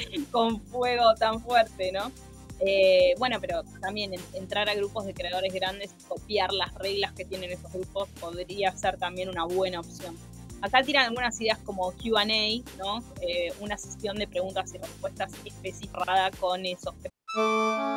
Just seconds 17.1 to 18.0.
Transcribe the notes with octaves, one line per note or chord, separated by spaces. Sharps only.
E6
A3 D6
C#4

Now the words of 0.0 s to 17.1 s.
con fuego tan fuerte, ¿no? Eh, bueno, pero también entrar a grupos de creadores grandes, copiar las reglas que tienen esos grupos podría ser también una buena opción. Acá tiran algunas ideas como QA, ¿no? Eh, una sesión de preguntas y respuestas especificada con esos,